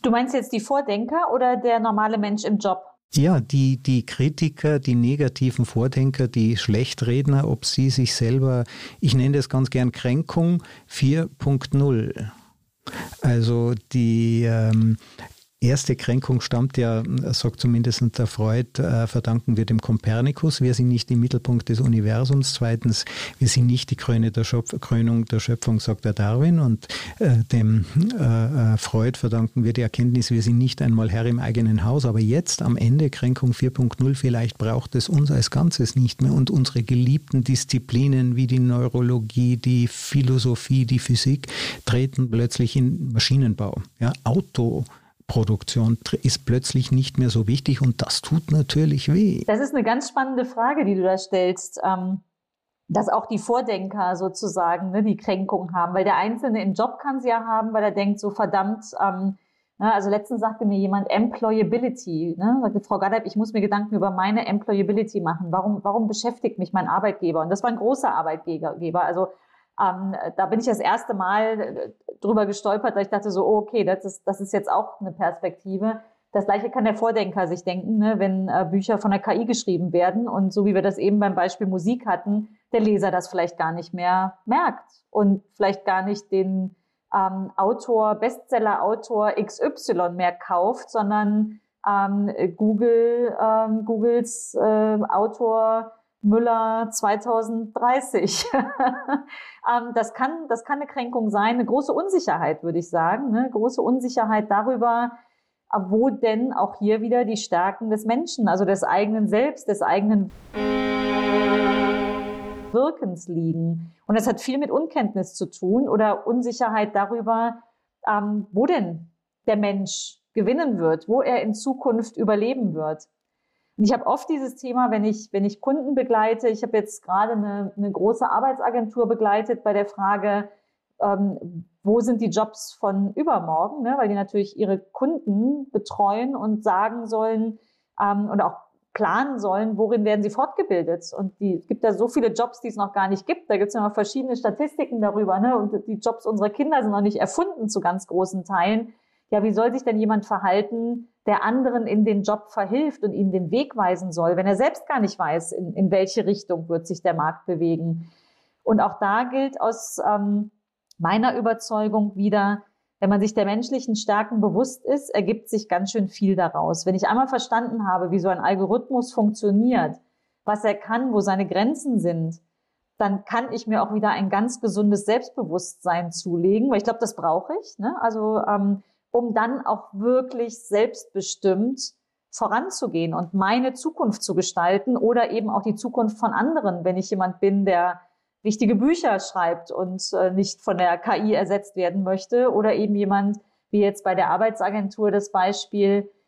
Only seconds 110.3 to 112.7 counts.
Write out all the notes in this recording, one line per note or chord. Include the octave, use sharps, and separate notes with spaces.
G#3 C4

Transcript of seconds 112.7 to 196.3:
Wirkens liegen. Und das hat viel mit Unkenntnis zu tun oder Unsicherheit darüber, ähm, wo denn der Mensch gewinnen wird, wo er in Zukunft überleben wird. Und ich habe oft dieses Thema, wenn ich, wenn ich Kunden begleite, ich habe jetzt gerade eine, eine große Arbeitsagentur begleitet bei der Frage, ähm, wo sind die Jobs von übermorgen, ne? weil die natürlich ihre Kunden betreuen und sagen sollen ähm, und auch planen sollen, worin werden sie fortgebildet. Und die, es gibt da so viele Jobs, die es noch gar nicht gibt. Da gibt es ja noch verschiedene Statistiken darüber. Ne? Und die Jobs unserer Kinder sind noch nicht erfunden zu ganz großen Teilen. Ja, wie soll sich denn jemand verhalten, der anderen in den Job verhilft und ihnen den Weg weisen soll, wenn er selbst gar nicht weiß, in, in welche Richtung wird sich der Markt bewegen? Und auch da gilt aus ähm, meiner Überzeugung wieder, wenn man sich der menschlichen Stärken bewusst ist, ergibt sich ganz schön viel daraus. Wenn ich einmal verstanden habe, wie so ein Algorithmus funktioniert, was er kann, wo seine Grenzen sind, dann kann ich mir auch wieder ein ganz gesundes Selbstbewusstsein zulegen, weil ich glaube, das brauche ich. Ne? Also ähm, um dann auch wirklich selbstbestimmt voranzugehen und meine Zukunft zu gestalten oder eben auch die Zukunft von anderen, wenn ich jemand bin, der wichtige Bücher schreibt und äh, nicht von der KI ersetzt werden möchte oder eben jemand, wie jetzt bei der Arbeitsagentur das Beispiel,